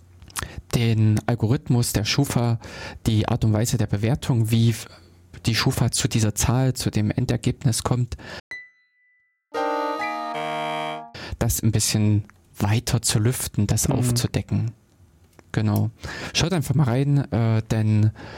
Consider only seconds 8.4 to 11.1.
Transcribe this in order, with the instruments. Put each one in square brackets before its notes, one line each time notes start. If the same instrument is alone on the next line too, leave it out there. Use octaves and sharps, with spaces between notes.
[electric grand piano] B6
[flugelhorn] D4 [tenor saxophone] D#4 [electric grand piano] A#4 C5 G5
[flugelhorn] A#3 [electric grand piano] G#5 B6 D7
[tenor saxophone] D#3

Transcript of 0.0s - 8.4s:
den Algorithmus der Schufa, die Art und Weise der Bewertung, wie die Schufa zu dieser Zahl, zu dem Endergebnis kommt,